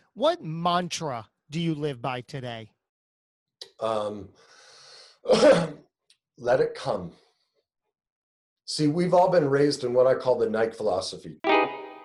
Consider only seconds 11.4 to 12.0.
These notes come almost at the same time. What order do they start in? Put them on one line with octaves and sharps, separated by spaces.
E4 G4 D#4 G#4 B4